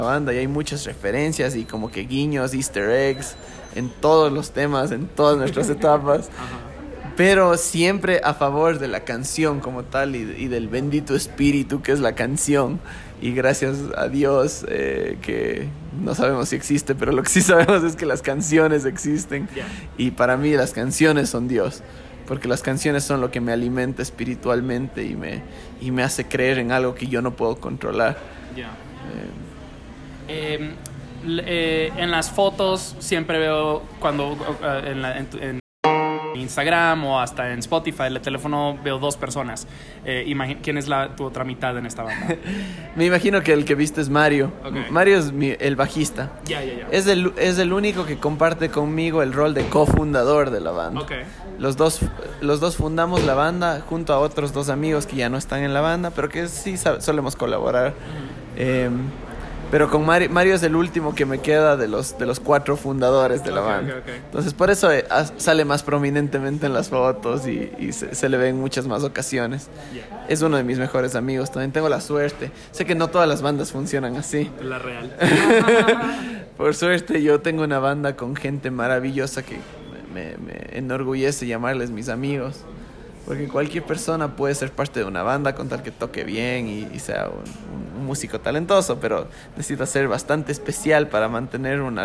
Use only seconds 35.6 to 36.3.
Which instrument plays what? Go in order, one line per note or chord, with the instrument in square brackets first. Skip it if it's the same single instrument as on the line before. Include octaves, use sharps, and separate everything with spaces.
[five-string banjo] D#3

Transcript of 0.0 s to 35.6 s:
banda y hay muchas referencias y como que guiños, easter eggs en todos los temas, en todas nuestras etapas. Pero siempre a favor de la canción como tal y, y del bendito espíritu que es la canción. Y gracias a Dios eh, que no sabemos si existe, pero lo que sí sabemos es que las canciones existen. Y para mí las canciones son Dios. Porque las canciones son lo que me alimenta espiritualmente y me, y me hace creer en algo que yo no puedo controlar. Ya. Eh, l- eh, en las fotos siempre veo cuando eh, en, la- en